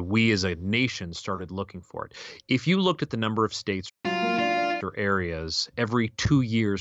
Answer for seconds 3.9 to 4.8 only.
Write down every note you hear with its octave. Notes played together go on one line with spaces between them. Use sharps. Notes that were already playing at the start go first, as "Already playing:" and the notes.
F#3 F4
A#3
D4 F4
D4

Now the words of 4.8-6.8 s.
or areas every 2 years